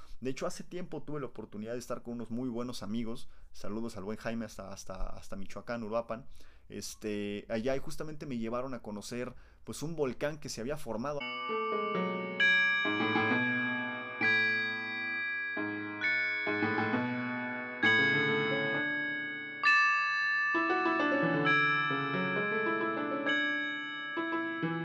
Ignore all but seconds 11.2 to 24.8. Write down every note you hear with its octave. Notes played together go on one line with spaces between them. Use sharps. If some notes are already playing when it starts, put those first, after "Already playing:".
Already playing: B2 D6 C#7 F#7
A3
G#3
F#3
G#6 D7 F#7
G#2
A2
A2
B2
A2 G#6 B6 D7
G#2
F#6 A6 C#7
G#2
A2
A2
B2
A2 G#6 C#7 F#7
C#3
D3
A3
C#4
D4
D6 A6 E7
E4
F#4
E4
D4
C#4
E3
D3
E6 G#6 D7
C#3
F#3
G#3
A3
E4
E4
D4
C#4
D4 G#6 C#7 F#7
E4
E4
E3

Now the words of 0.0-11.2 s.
De hecho, hace tiempo tuve la oportunidad de estar con unos muy buenos amigos. Saludos al buen Jaime hasta, hasta, hasta Michoacán, Uruapan. Este, allá y justamente me llevaron a conocer pues un volcán que se había formado